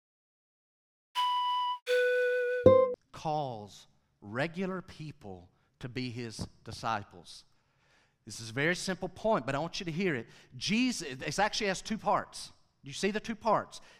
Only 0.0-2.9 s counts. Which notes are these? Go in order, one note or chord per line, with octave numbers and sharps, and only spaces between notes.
B5
B4
C5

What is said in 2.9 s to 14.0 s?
calls regular people to be his disciples. This is a very simple point, but I want you to hear it. Jesus, it actually has two parts. You see the two parts.